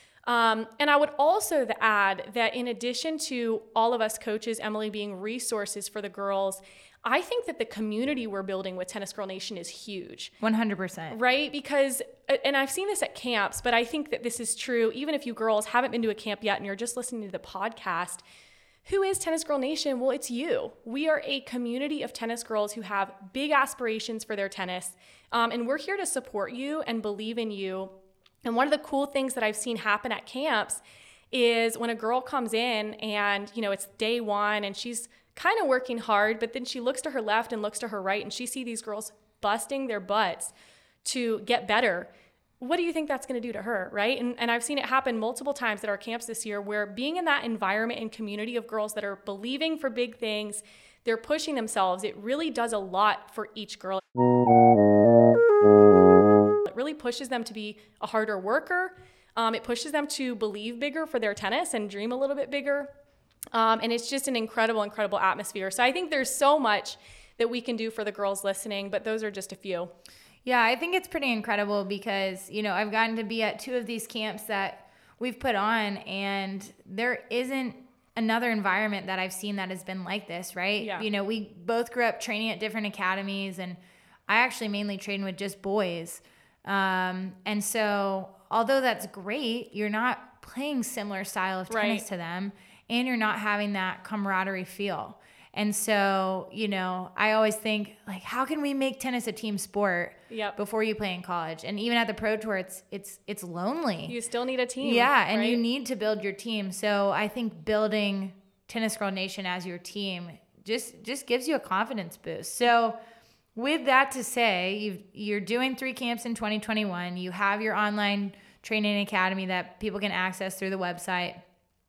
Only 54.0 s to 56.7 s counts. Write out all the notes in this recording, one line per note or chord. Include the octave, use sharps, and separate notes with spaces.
B2 A#5
A#2 F#5
G#2 D#5
A#2 D5
D#5
A#4
G#4
G#2
F#2
G#2